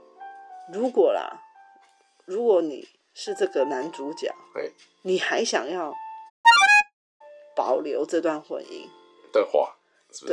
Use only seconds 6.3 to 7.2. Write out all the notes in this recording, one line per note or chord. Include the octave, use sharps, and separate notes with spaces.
A#5
F6
D6
G5
G#5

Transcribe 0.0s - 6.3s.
如果啦，如果你是这个男主角，对，你还想要